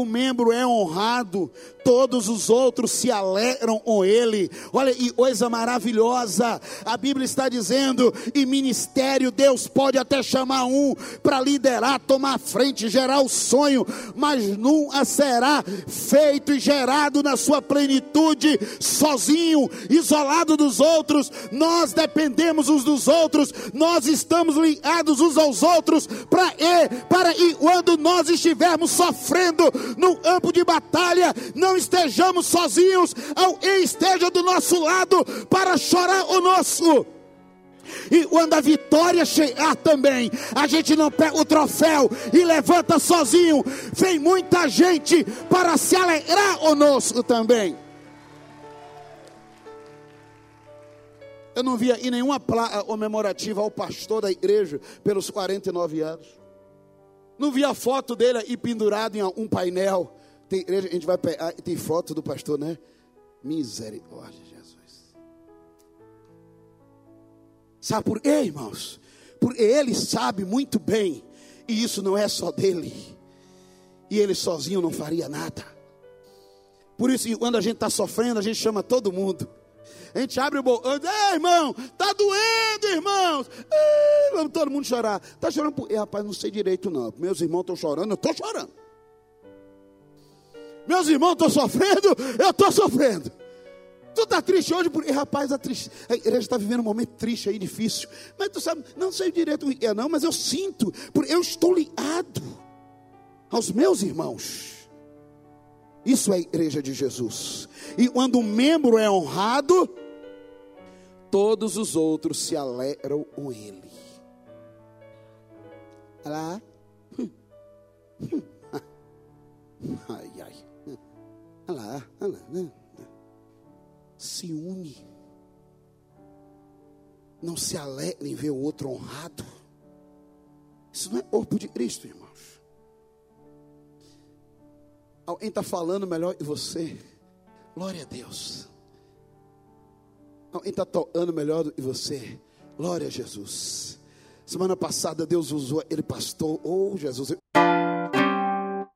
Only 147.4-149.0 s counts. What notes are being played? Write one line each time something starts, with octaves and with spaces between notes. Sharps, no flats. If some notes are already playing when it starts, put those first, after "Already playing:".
F3 D4 F4 B4
G3 C4 C#4 G4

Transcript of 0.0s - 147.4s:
um membro é honrado, todos os outros se alegram com ele. Olha, e coisa maravilhosa, a Bíblia está dizendo: e ministério, Deus pode até chamar um para liderar, tomar frente, gerar o sonho, mas nunca será feito e gerado na sua plenitude, sozinho, isolado dos outros. Nós dependemos uns dos outros, nós estamos ligados uns aos outros para ir, para ir quando nós estivermos sofrendo no campo de batalha, não estejamos sozinhos, alguém esteja do nosso lado para chorar o nosso. E quando a vitória chegar também, a gente não pega o troféu e levanta sozinho. Vem muita gente para se alegrar conosco também. Eu não via aí nenhuma placa comemorativa ao pastor da igreja pelos 49 anos. Não via a foto dele aí pendurado em um painel. Tem a gente vai pegar, tem foto do pastor, né? Misericórdia, Jesus. Sabe por quê, irmãos? Porque ele sabe muito bem, e isso não é só dele, e ele sozinho não faria nada. Por isso, quando a gente está sofrendo, a gente chama todo mundo. A gente abre o bolso, ei irmão, tá doendo, irmãos. Ei, vamos todo mundo chorar. Tá chorando por. Rapaz, não sei direito, não. Meus irmãos estão chorando, eu estou chorando. Meus irmãos estão sofrendo, eu estou sofrendo. Tu está triste hoje, porque, rapaz, a, triste, a igreja está vivendo um momento triste aí, difícil. Mas tu sabe, não sei direito o é, não, mas eu sinto, porque eu estou ligado aos meus irmãos. Isso é a igreja de Jesus. E quando um membro é honrado, todos os outros se alegram com ele. Lá. Ai, ai. Olha lá, olha lá. Né? Se une. Não se alegra em ver o outro honrado. Isso não é corpo de Cristo, irmãos. Alguém está falando melhor que você. Glória a Deus. Alguém está tocando melhor do que você. Glória a Jesus. Semana passada Deus usou ele pastor. Oh, Jesus, eu